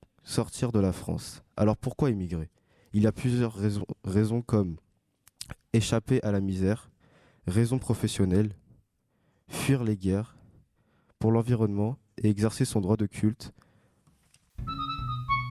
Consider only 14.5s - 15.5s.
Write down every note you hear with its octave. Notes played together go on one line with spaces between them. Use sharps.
B2
C#3 E6
D#6
E6
B2
D#6
B2 C#6